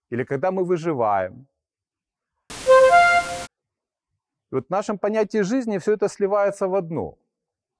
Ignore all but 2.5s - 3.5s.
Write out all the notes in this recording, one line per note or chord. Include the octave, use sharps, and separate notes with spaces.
C5
C5
F5